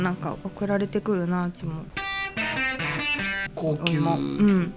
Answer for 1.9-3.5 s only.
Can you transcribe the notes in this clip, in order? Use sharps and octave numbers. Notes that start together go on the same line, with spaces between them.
G4
A3 D#4
C4
D3 E3
D4
G3